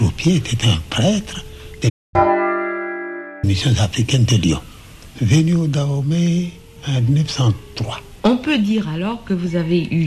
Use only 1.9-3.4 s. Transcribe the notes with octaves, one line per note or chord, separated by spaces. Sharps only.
G3 D4 E4 F4 D#5 G5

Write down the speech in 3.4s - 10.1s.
missions africaines de Lyon, venu au Dahomey en 1903. On peut dire alors que vous avez eu